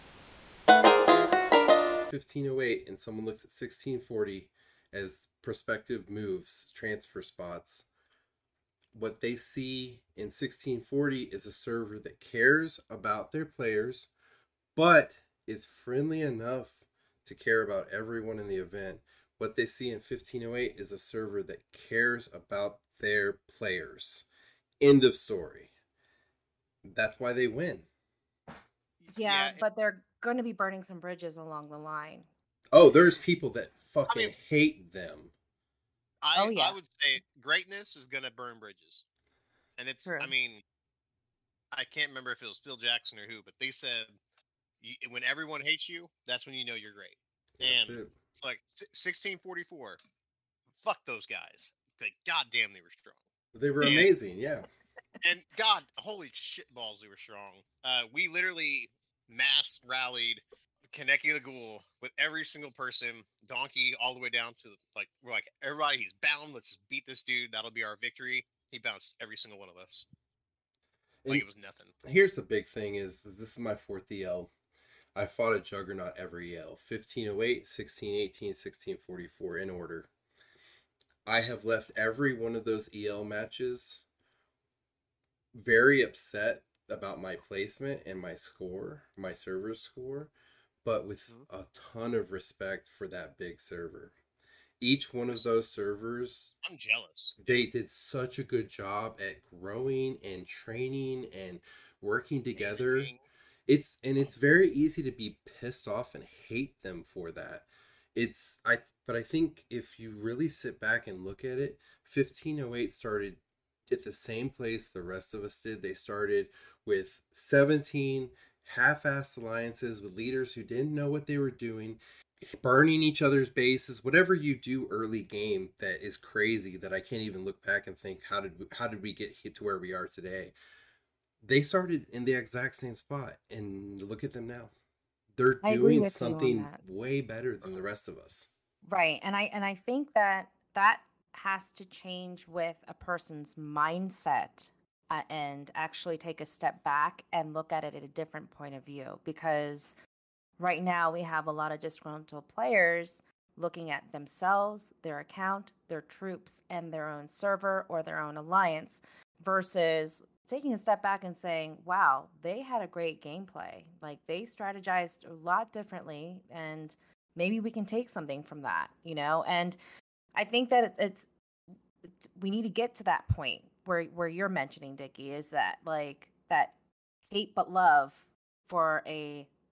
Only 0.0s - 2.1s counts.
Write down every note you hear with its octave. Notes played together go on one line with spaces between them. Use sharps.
A3 B4 F#5
G#4 A#4 C5 D5
E3 F3 F4 G#4
F#4
D4 A#4 B5
D4 F4 D#5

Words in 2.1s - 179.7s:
1508 and someone looks at 1640 as prospective moves, transfer spots, what they see in 1640 is a server that cares about their players, but is friendly enough to care about everyone in the event. What they see in 1508 is a server that cares about their players. End of story. That's why they win. yeah, it- but they're going to be burning some bridges along the line. Oh, there's people that fucking mean- hate them. I, Oh, yeah. I would say greatness is gonna burn bridges, and it's. I mean, I can't remember if it was Phil Jackson or who, but they said when everyone hates you, that's when you know you're great. That's And it. It's like 1644. Fuck those guys. Like, goddamn, they were strong. They were amazing, yeah. And God, holy shit balls, they were strong. Uh, we literally mass rallied Kaneki the Ghoul with every single person, Donkey all the way down to like we're like everybody, he's bound. Let's just beat this dude. That'll be our victory. He bounced every single one of us. Like And it was nothing. here's the big thing is, is this is my fourth EL. I fought a juggernaut every EL. 1508, 1618, 1644 in order. I have left every one of those EL matches very upset about my placement and my score, my server score, but with mm-hmm. a ton of respect for that big server. Each one of those servers I'm jealous. they did such a good job at growing and training and working together Managing. It's and it's very easy to be pissed off and hate them for that. It's i but i think if you really sit back and look at it 1508 started at the same place the rest of us did. They started with 17 half-assed alliances with leaders who didn't know what they were doing burning each other's bases whatever you do early game that is crazy that i can't even look back and think how did we, how did we get to where we are today they started in the exact same spot and look at them now they're I doing with you on something way better than the rest of us Right. And I and I think that that has to change with a person's mindset uh, and actually take a step back and look at it at a different point of view because right now we have a lot of disgruntled players looking at themselves, their account, their troops and their own server or their own alliance versus taking a step back and saying, "Wow, they had a great gameplay. Like they strategized a lot differently and maybe we can take something from that you know and i think that it's, it's, we need to get to that point where where you're mentioning Dickie is that like that hate but love for a